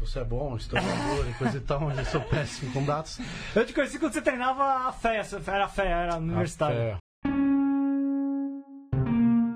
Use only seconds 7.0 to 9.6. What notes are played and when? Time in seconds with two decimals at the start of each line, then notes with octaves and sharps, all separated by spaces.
7.25 C#4
8.92 C3
9.06 A#3